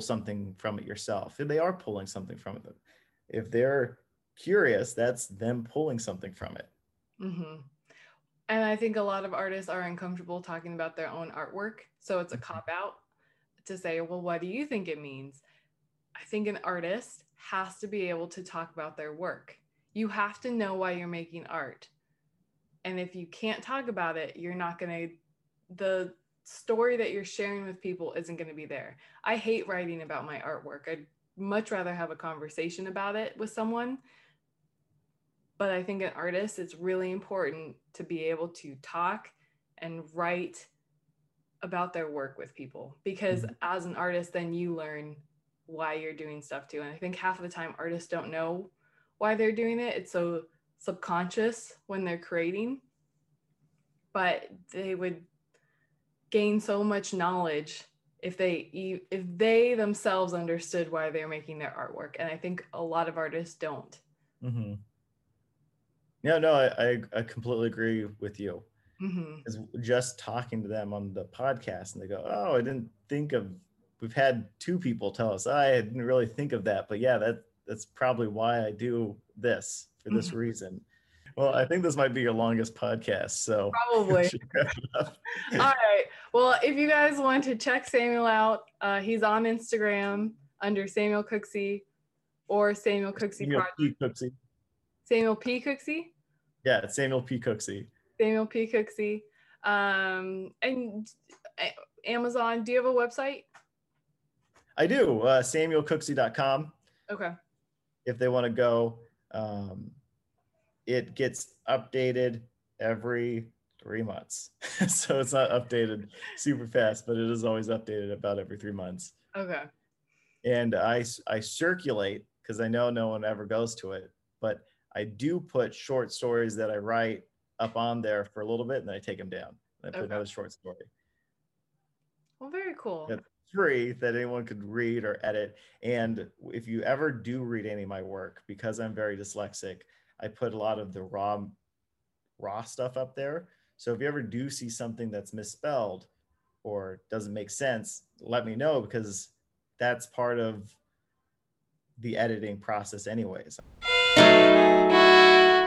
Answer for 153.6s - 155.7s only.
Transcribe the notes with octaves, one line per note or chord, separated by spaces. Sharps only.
B4 F5
F#3 A3 D#4
G#4
E4 F#4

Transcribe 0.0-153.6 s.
something from it yourself and they are pulling something from it if they're curious, that's them pulling something from it. Mm-hmm. And I think a lot of artists are uncomfortable talking about their own artwork. So it's a mm-hmm. cop out to say, well, what do you think it means? I think an artist has to be able to talk about their work. You have to know why you're making art. And if you can't talk about it, you're not going to, the story that you're sharing with people isn't going to be there. I hate writing about my artwork. I'd much rather have a conversation about it with someone. But I think an artist, it's really important to be able to talk and write about their work with people because mm-hmm. as an artist, then you learn why you're doing stuff too. And I think half of the time artists don't know why they're doing it. It's so subconscious when they're creating, but they would gain so much knowledge if they if they themselves understood why they're making their artwork and i think a lot of artists don't mm-hmm. yeah no I, I completely agree with you mm-hmm. just talking to them on the podcast and they go oh i didn't think of we've had two people tell us i didn't really think of that but yeah that that's probably why i do this for this mm-hmm. reason well, I think this might be your longest podcast, so probably. All right. Well, if you guys want to check Samuel out, uh, he's on Instagram under Samuel Cooksey or Samuel Cooksey Samuel Project. P. Cooksey. Samuel P. Cooksey. Yeah, it's Samuel P. Cooksey. Samuel P. Cooksey. Um, and uh, Amazon. Do you have a website? I do. Uh, SamuelCooksey.com. Okay. If they want to go. Um, it gets updated every three months. so it's not updated super fast, but it is always updated about every three months. Okay. And I, I circulate because I know no one ever goes to it, but I do put short stories that I write up on there for a little bit and then I take them down. And I put okay. another short story. Well, very cool. Free that anyone could read or edit. And if you ever do read any of my work, because I'm very dyslexic, I put a lot of the raw raw stuff up there. So if you ever do see something that's misspelled or doesn't make sense, let me know because that's part of the editing process anyways.